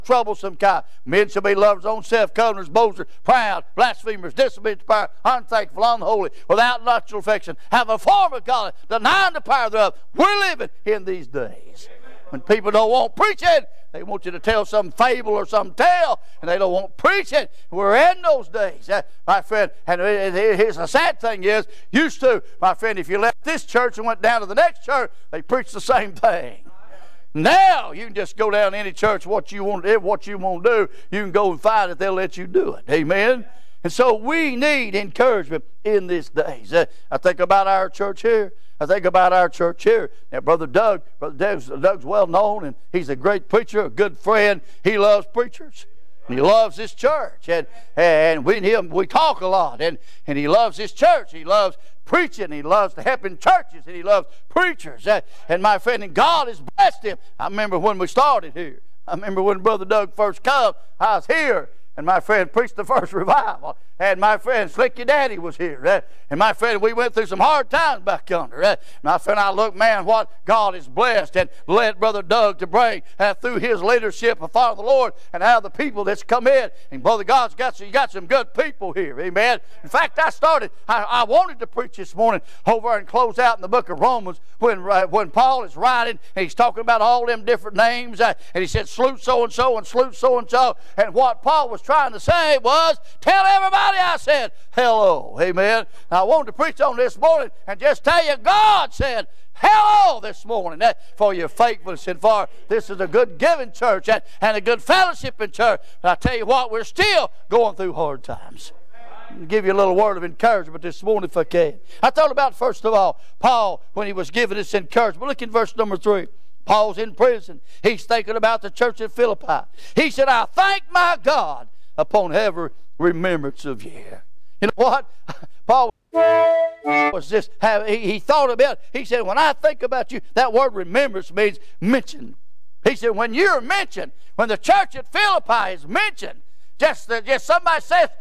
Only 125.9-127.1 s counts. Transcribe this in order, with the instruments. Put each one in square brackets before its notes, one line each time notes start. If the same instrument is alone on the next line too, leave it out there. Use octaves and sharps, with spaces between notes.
[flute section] E4 A4 E5
D4 A4 F#5